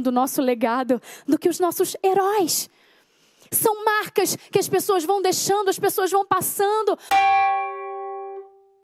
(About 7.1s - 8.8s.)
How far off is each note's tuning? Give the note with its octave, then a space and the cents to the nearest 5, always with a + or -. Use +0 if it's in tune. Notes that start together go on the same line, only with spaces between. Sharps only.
G4 +0 C#5 +0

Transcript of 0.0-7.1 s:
do nosso legado do que os nossos heróis. São marcas que as pessoas vão deixando, as pessoas vão passando.